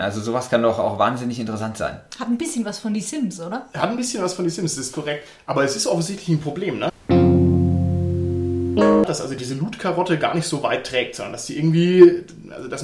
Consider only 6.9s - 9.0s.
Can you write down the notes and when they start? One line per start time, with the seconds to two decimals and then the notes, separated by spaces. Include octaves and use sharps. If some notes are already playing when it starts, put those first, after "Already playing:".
7.09 F#2 C#3 F3 C4 F4
8.77 G#3 D#4 A#4 C#5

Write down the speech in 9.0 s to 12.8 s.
dass also diese Loot-Karotte gar nicht so weit trägt, sondern dass die irgendwie, also dass